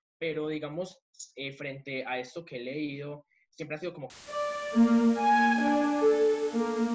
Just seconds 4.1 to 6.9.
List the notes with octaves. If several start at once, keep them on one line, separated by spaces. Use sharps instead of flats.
D5
A#3
G#5
D4
A4
A#3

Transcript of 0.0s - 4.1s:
Pero digamos, eh, frente a esto que he leído, siempre ha sido como